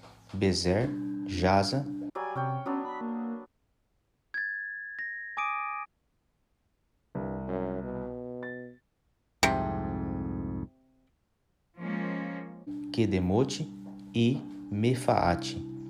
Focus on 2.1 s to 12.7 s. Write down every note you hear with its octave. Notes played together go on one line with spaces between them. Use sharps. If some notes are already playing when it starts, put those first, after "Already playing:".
F#3 G3 D5 G#5
C3 C#4 C#5 G5
F#3 B3 C#4 D4
B5
A#3
G#6 A6
A#6
G#5 D6 D#6 D7 D#7
C2 G2
F#2
B2
A6
C2 F2 G#2 C3
F3 G#3 A#3 C#4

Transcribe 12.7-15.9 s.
Quedemote e Mefaate,